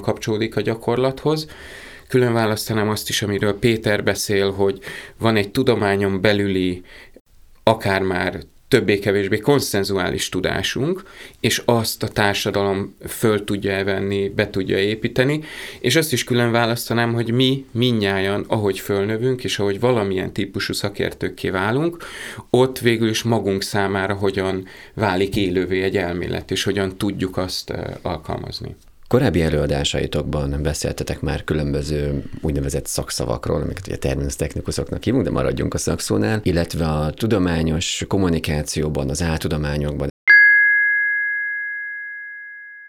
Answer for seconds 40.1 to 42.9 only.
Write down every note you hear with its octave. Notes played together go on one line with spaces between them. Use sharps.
G#6 C7